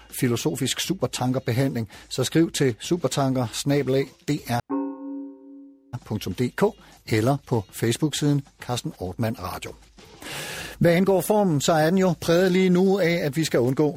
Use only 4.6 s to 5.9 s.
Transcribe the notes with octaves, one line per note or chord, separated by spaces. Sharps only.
C#4 D#4 G4 C5 A#5